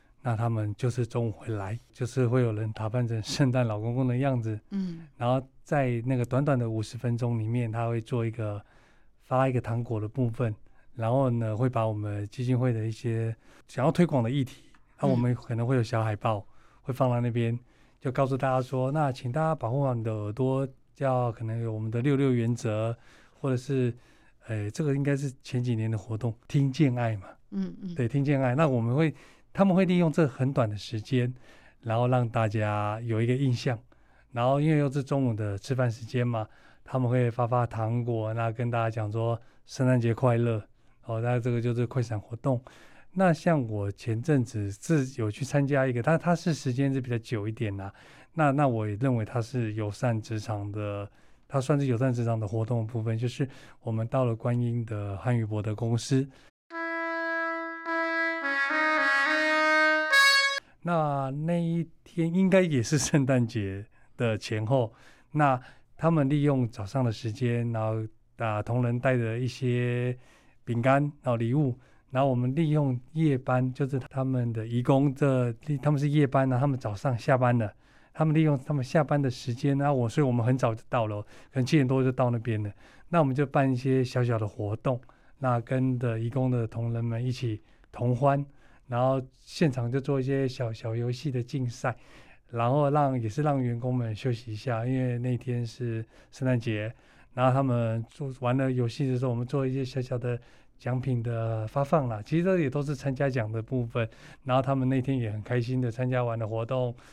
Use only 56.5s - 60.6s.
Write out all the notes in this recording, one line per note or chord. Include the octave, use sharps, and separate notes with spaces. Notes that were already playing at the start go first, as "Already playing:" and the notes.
E4
E4
C#4
D#4
C#4
D#4
C#5